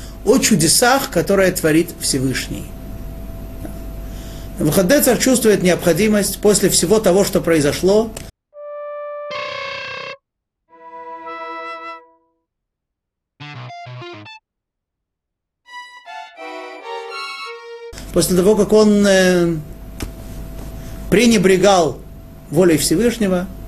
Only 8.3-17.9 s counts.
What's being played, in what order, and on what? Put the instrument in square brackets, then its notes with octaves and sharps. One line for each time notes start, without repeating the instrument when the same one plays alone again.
[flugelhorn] D5
[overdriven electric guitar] C5 C#5
[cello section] E4 B4
[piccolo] E5
[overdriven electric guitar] D3
B1
F5
B2
F4
G#2
A5
[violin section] B5
F5 F#5 A5
D#4 F#4 B4 E5 G5 D7
G4 A4 A#4 C#5 A#5
C#6 E6 F6 C#7
A#4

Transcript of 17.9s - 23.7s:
после того, как он э, пренебрегал волей Всевышнего,